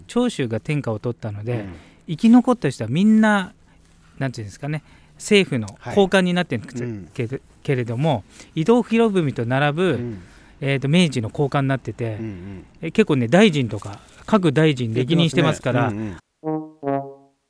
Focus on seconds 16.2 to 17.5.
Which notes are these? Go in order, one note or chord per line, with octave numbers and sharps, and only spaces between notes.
D#3
C#3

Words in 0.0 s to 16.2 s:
長州が天下を取ったので、うん。生き残った人はみんななんていうんですかね政府の高官になってるんですうん。けれども伊藤博文と並ぶ、うん。えー、と明治の高官になってて、う結構ね大臣とか各大臣歴任してますからうんうん。